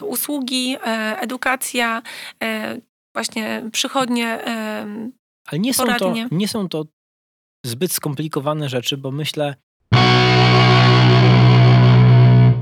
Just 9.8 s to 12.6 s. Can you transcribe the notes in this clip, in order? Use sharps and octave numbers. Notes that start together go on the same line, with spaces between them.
B1 F#4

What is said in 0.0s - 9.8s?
tak usługi, e, edukacja, e, właśnie przychodnie. E, Ale nie są, to, nie są to zbyt skomplikowane rzeczy, bo myślę,